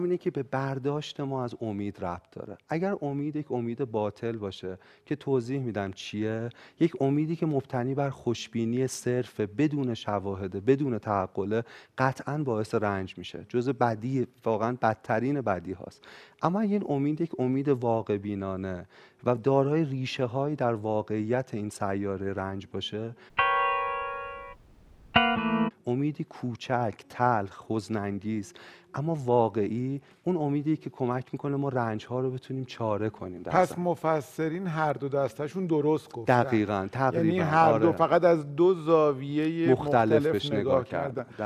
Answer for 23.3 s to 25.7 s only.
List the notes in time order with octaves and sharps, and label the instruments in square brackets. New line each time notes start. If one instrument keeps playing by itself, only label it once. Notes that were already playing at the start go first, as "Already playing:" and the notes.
[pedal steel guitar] A#4 B4 C#5 G5
A#3 B4 F5 F#5
E3 A3 A#3 B4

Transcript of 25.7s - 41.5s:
امیدی کوچک تلخ حزنانگیز اما واقعی اون امیدی که کمک می‌کنه ما رنج ها رو بتونیم چاره کنیم در پس. مفسرین هر دو دستشون درست گفتن دقیقا تقریبا یعنی هر دو آره. فقط از دو زاویه مختلف مختلف, نگاه, نگاه کردن کردن.